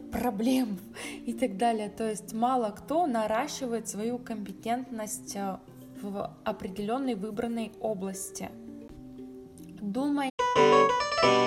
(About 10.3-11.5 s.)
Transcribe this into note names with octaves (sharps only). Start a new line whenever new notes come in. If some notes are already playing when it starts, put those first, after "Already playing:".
B4
D3 G3 B3 B4
C#5
B4
D5
D5
E5
B2 G3 B3 D4 D5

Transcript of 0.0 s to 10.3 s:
проблем и так далее. То есть мало кто наращивает свою компетентность э, в определенной выбранной области. Думай